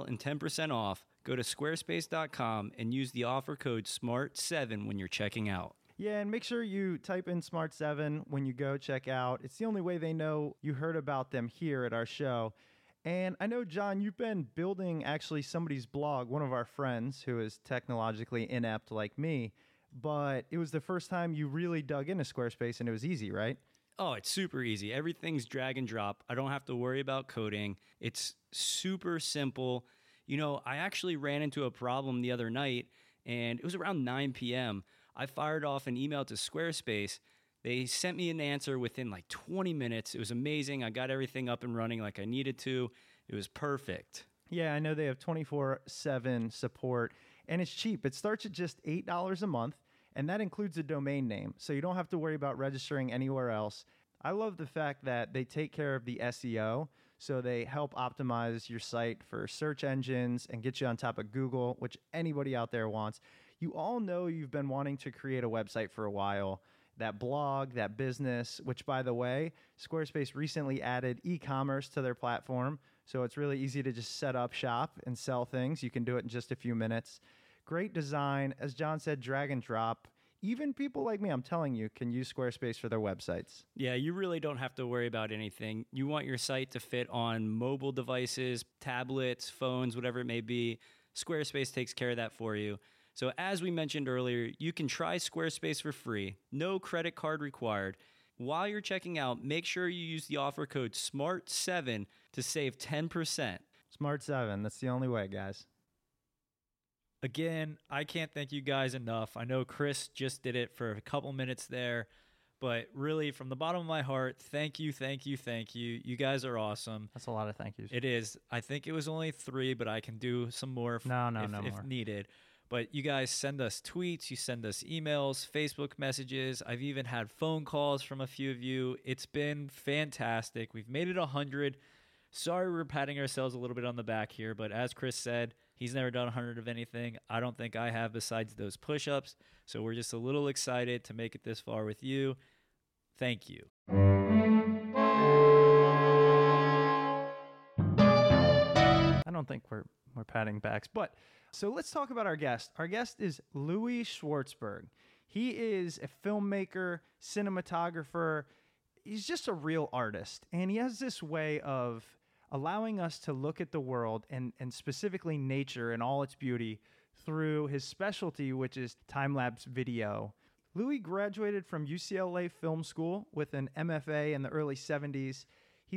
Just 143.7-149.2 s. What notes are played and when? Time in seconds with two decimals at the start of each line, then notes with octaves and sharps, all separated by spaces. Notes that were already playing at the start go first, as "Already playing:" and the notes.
143.91 G2
144.29 A3
144.96 A3 C#4 C6
145.17 D3 G4 A4 D#5
147.78 G2 D#3 F3
147.99 B2 G#3 D5
148.30 F2 C3 E3 G#3
148.76 F#1 D2 A#2 E4 D5 D#5 F#5